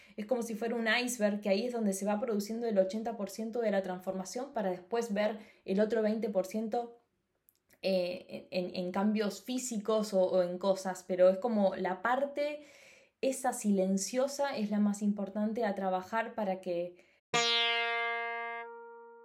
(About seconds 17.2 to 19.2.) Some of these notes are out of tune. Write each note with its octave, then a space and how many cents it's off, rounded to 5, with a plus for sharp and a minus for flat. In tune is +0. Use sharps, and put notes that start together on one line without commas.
A#3 +0